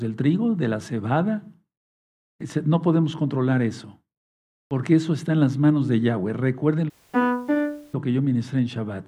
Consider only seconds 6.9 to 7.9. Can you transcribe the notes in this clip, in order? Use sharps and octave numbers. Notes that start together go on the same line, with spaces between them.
B3
D4